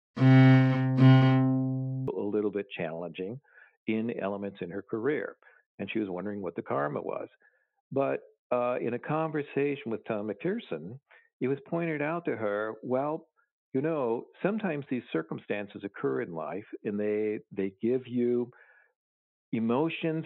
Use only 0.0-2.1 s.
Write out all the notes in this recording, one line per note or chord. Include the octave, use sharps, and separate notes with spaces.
C3
C3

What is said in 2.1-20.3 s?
little bit challenging in elements in her career, and she was wondering what the karma was. But uh, in a conversation with Tom McPherson, it was pointed out to her, well, you know, sometimes these circumstances occur in life, and they they give you emotions